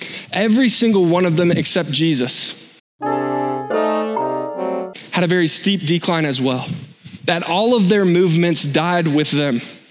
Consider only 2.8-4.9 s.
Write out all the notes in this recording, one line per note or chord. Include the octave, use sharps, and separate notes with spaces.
C3 D4 G#4 A4
A3 D#4 A4 C5 D5 F5
C3 D#4 A#5
F#3 G3 A3 C4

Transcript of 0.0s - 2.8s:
every single one of them except Jesus